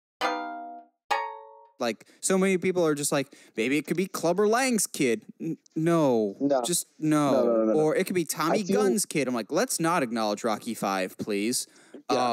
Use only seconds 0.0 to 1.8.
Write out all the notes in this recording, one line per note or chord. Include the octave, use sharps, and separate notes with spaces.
B3 D#4 G4 F5
A4 C#5 G#5 A#5